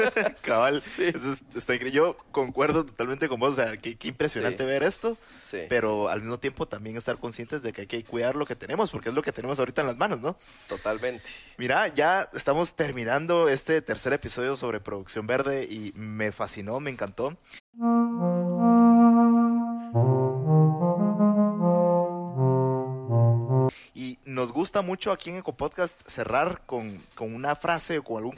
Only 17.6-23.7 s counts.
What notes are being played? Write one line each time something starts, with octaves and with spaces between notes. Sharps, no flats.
A#3
F3
A#3
A#2
C3
D#3
F3
G#3
G#3
G#3
F3
C3
A#2
C3